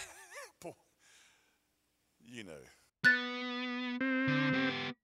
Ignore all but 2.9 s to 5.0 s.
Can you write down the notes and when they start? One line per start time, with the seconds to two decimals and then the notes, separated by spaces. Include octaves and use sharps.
3.05 B3 F#6 A6
4.01 C4
4.28 D3
4.54 B3 G4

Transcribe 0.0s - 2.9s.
you know,